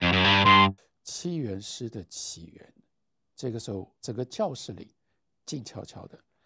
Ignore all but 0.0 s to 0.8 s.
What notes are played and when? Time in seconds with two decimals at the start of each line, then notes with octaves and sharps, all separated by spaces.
0.02 F2
0.13 F#2
0.24 G2
0.45 G2 C6